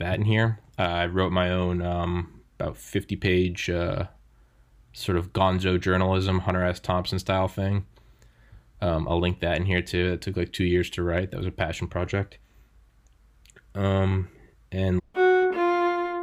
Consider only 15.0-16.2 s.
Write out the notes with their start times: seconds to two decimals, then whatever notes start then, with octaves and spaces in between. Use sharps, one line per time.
15.16 F#4
15.54 F4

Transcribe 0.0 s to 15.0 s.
that in here. Uh, i wrote my own um, about 50 page uh, sort of gonzo journalism hunter s. Thompson style thing. Um, i'll link that in here too. It took like two years to write. That was a passion project. Um, and